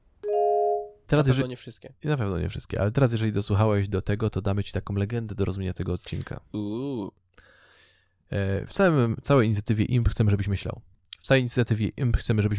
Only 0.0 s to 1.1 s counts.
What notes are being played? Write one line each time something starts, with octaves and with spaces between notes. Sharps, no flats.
G#4 D#5 F5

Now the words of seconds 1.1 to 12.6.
teraz, pewno jeżeli... nie wszystkie. Na pewno nie wszystkie, ale teraz, jeżeli dosłuchałeś do tego, to damy ci taką legendę do rozumienia tego odcinka. Uuu. E, W całym, całej inicjatywie IMP chcemy, żebyś myślał. W całej inicjatywie IMP chcemy, żebyś